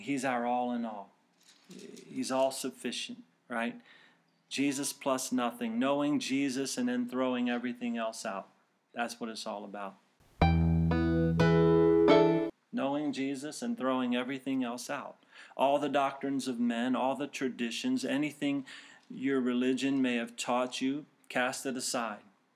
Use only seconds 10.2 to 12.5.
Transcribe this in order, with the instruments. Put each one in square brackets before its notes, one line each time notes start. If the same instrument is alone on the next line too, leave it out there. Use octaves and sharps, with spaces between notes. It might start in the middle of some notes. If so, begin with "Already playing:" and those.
[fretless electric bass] E2 [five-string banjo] G5
[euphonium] E3 [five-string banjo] B3
[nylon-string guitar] E3 [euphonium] G#4 [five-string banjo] B4
[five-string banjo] D4 A4 E5